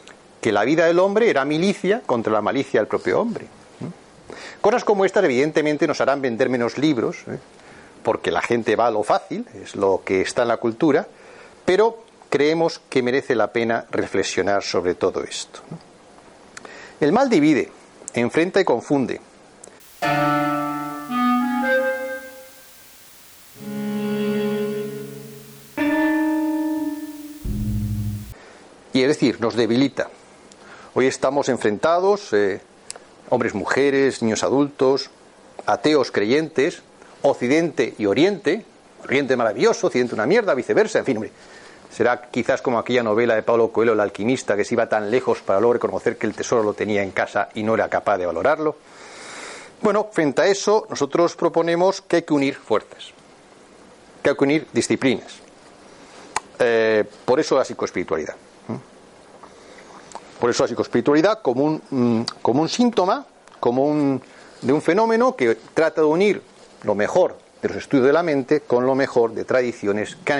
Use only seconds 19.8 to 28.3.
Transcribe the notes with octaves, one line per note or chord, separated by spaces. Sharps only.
D3 D4 D#4 D5 F5
B3
C#4
C5
C#3 G#3 A3
D4 D#4 A6
A#1 G#2